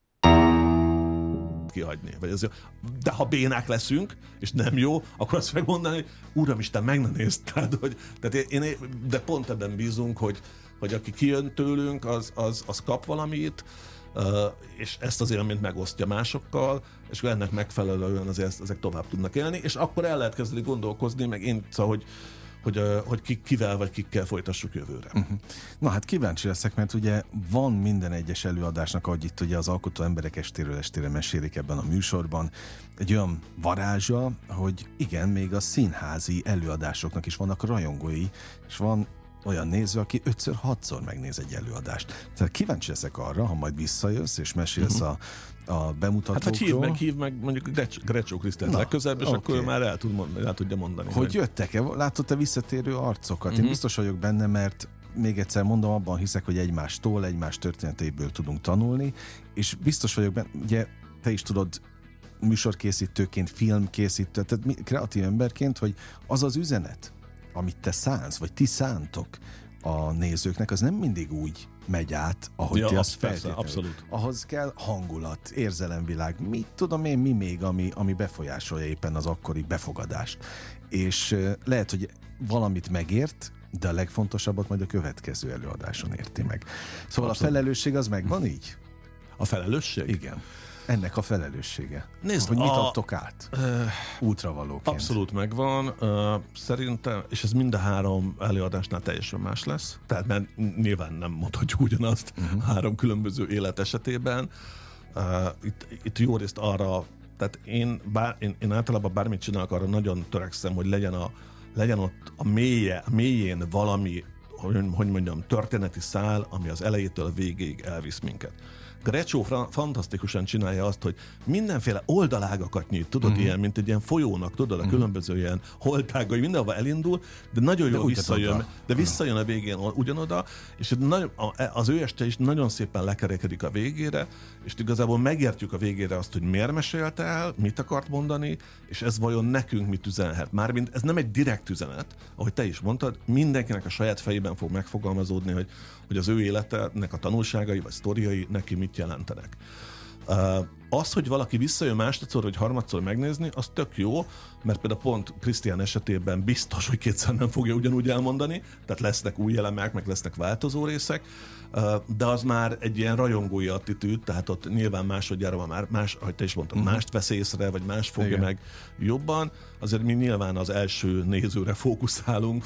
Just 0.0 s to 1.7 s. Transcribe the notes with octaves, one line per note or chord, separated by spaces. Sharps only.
E2 A#5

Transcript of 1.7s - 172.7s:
kihagyni. Vagy ez jó. De ha bénák leszünk, és nem jó, akkor azt megmondani, hogy Uramisten, meg ne nézd. Tehát, hogy, tehát én, én, de pont ebben bízunk, hogy, hogy aki kijön tőlünk, az, az, az kap valamit, és ezt az élményt megosztja másokkal, és ennek megfelelően azért ezek tovább tudnak élni, és akkor el lehet kezdeni gondolkozni, meg én, szóval, hogy, hogy, hogy ki, kivel vagy kikkel folytassuk jövőre. Uh-huh. Na hát kíváncsi leszek, mert ugye van minden egyes előadásnak, ahogy itt ugye az alkotó emberek estéről estére mesélik ebben a műsorban, egy olyan varázsa, hogy igen, még a színházi előadásoknak is vannak rajongói, és van olyan néző, aki ötször, hatszor megnéz egy előadást. Tehát kíváncsi leszek arra, ha majd visszajössz és mesélsz uh-huh. a, a bemutatókról. Hát vagy hív meg, hív meg mondjuk Grecs- Grecsó Krisztát legközelebb, és oké. akkor ő már el, tud mondani, el tudja mondani. Hogy jöttek-e? Látott-e visszatérő arcokat? Mhm. Én biztos vagyok benne, mert még egyszer mondom, abban hiszek, hogy egymástól, egymás történeteiből tudunk tanulni, és biztos vagyok benne, ugye te is tudod, műsorkészítőként, filmkészítő, tehát mi, kreatív emberként, hogy az az üzenet, amit te szánsz, vagy ti szántok a nézőknek, az nem mindig úgy megy át, ahogy Ja, ti az azt feltételezik. abszolút. Ahhoz kell hangulat, érzelemvilág, mit tudom én, mi még, ami, ami befolyásolja éppen az akkori befogadást. És lehet, hogy valamit megért, de a legfontosabbat majd a következő előadáson érti meg. Szóval Abszolút. a felelősség az megvan így? A felelősség? Igen. Ennek a felelőssége. Nézd, hogy mit a- adtok át útravalóként. Abszolút megvan. Ö, Szerintem, és ez mind a három előadásnál teljesen más lesz. Tehát mert nyilván nem mondhatjuk ugyanazt uh-huh. három különböző élet esetében. Ö, Itt, itt jó részt arra, tehát én, bár, én, én általában bármit csinálok, arra nagyon törekszem, hogy legyen, a, legyen ott a mélye, a mélyén valami, hogy, hogy mondjam, történeti szál, ami az elejétől a végéig elvisz minket. Grecsó fantasztikusan csinálja azt, hogy mindenféle oldalágakat nyit, tudod, Mhm. uh-huh. ilyen, mint egy ilyen folyónak, tudod, a különböző ilyen holtágai, mindenhova elindul, de nagyon jól ugyanoda. visszajön, de visszajön a végén ugyanoda, és nagyon, a- az ő este is nagyon szépen lekerekedik a végére, és igazából megértjük a végére azt, hogy miért mesélte el, mit akart mondani, és ez vajon nekünk mit üzenhet. Mármint ez nem egy direkt üzenet, ahogy te is mondtad, mindenkinek a saját fejében fog megfogalmazódni, hogy, hogy az ő életének a tanulságai vagy sztoriai neki mit jelentenek. Az, hogy valaki visszajön másodszor vagy harmadszor megnézni, az tök jó, mert például pont Krisztián esetében biztos, hogy kétszer nem fogja ugyanúgy elmondani, tehát lesznek új elemek, meg lesznek változó részek, de az már egy ilyen rajongói attitűd, tehát ott nyilván másodjára van már, más, ahogy te is mondtad, uh-huh. mást vesz észre, vagy más fogja Igen. meg jobban. Azért mi nyilván az első nézőre fókuszálunk,